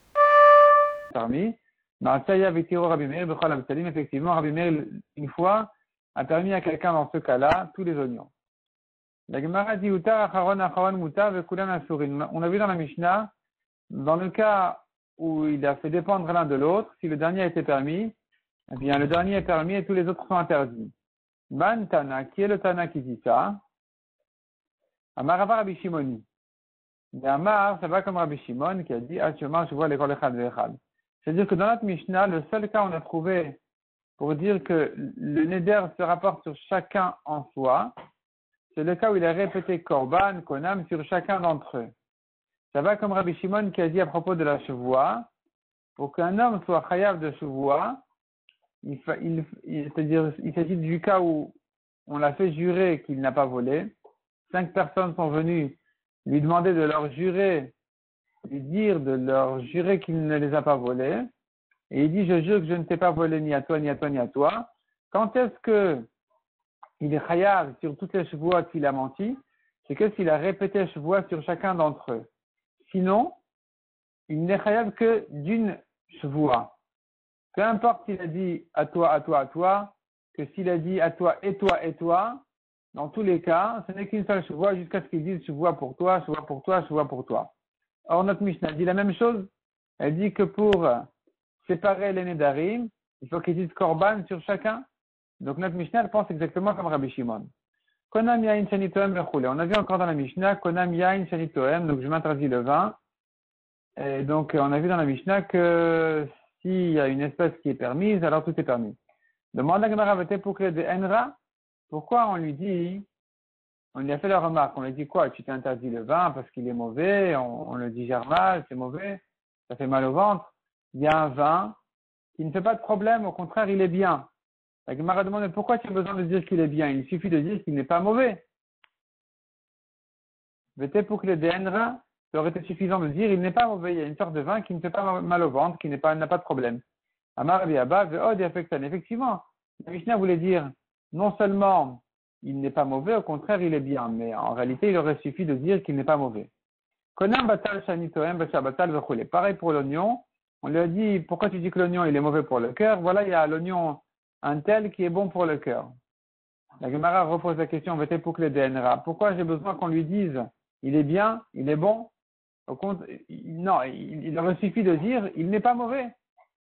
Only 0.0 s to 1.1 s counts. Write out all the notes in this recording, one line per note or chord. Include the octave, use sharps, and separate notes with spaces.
D5